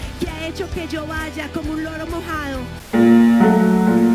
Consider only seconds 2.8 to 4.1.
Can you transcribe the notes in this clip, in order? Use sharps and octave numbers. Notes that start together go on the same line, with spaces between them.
A#2
F#3 A3
A#2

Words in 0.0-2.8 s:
que ha hecho que yo vaya como un loro mojado